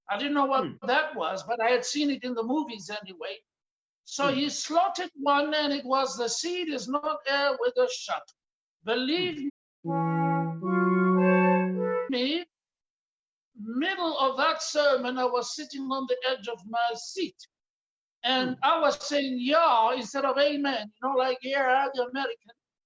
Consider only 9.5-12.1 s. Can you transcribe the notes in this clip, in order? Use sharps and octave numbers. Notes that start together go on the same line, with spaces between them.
E3 C#4
F#3 F4 C#6
C5 C#5 A5
A4 B4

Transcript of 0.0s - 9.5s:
I didn't know what Hmm. that was, but I had seen it in the movies anyway. So Hmm. he slotted one, and it was the seed is not heir with a shuck. Believe Hmm.